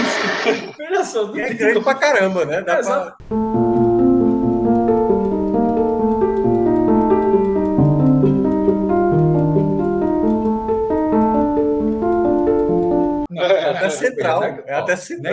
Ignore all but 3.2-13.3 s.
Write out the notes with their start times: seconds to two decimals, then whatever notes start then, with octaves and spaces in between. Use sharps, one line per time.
3.31 A3
3.54 A#2
3.76 A#2
3.99 C4
4.20 A3
4.43 A#2
4.65 A#3
4.88 A4
5.09 G3
5.31 D#4
5.54 A#3
5.77 A4
5.99 A3
6.21 G4
6.44 A#2
6.66 D#4
6.88 A3
7.10 G4
7.33 G3
7.56 D#4
7.78 D3
8.00 C4
8.23 G3
8.44 D#4
8.68 G3
8.89 F4
9.12 D#3
9.34 D4
9.56 G3
9.79 F4
10.01 D#4
10.23 A3
10.45 A3
10.68 A4
10.90 D#4
11.12 A3
11.34 D4
11.57 A4
11.80 A3
12.02 F4
12.25 D4
12.47 A4
12.69 F3
12.91 D4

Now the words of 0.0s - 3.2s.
Olha só, é grande pra caramba, né? Dá pra...